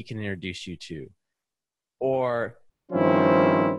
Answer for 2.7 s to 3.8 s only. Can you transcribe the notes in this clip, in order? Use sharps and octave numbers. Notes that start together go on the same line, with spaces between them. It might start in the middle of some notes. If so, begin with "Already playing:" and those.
G2 D#3 F3 C4 C#4 E4